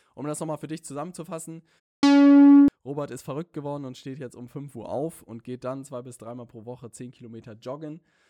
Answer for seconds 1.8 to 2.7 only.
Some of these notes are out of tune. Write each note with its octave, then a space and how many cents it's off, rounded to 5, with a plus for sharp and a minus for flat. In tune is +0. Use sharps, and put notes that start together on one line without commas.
C#4 +35